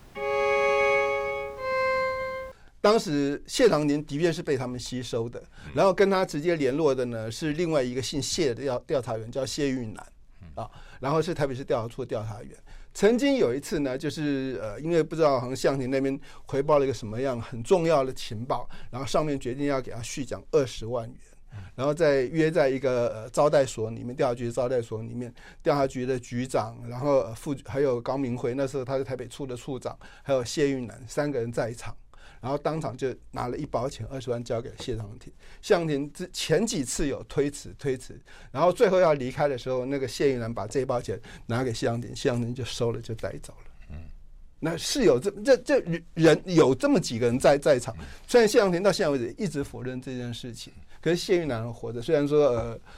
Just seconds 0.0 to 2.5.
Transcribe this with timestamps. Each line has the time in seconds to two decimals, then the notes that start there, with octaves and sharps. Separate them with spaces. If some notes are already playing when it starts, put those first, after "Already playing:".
0.19 G#4 C#5
1.61 C5